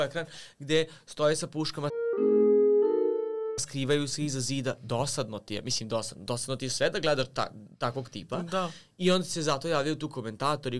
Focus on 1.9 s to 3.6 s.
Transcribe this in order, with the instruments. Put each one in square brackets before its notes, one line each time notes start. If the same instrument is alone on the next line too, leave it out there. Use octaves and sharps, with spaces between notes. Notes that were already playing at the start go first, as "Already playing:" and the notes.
Already playing: [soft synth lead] A#4
G4
[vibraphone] A3 C4 D#4 [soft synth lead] G#4
[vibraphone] D#4 F#4 A#4 [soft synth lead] A4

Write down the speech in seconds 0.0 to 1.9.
ekran gde stoje sa puškama,